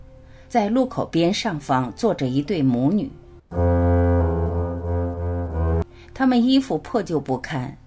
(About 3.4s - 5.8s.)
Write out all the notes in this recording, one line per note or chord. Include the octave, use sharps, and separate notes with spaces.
F2
E2
F2
F2
F2
E2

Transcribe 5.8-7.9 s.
她们衣服破旧不堪。